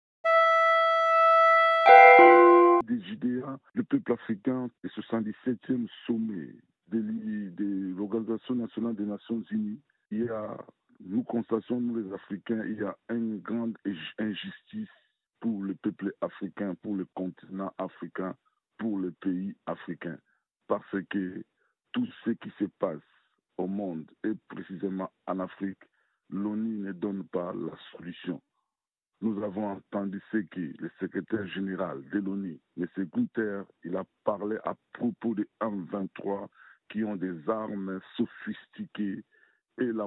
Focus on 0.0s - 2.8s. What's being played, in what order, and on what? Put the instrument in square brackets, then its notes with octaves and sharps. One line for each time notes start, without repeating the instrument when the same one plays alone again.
[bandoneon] E5
[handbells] B4 F5 G5
F4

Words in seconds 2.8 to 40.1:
des JDA, le peuple africain, le 77e sommet de l'Organisation nationale des Nations Unies. Il y a, nous constatons, nous les Africains, il y a une grande injustice pour le peuple africain, pour le continent africain, pour le pays africain. Parce que tout ce qui se passe au monde et précisément en Afrique, l'ONU ne donne pas la solution. Nous avons entendu ce que le secrétaire général de l'ONU, M. Gunther, il a parlé à propos des M23 qui ont des armes sophistiquées et la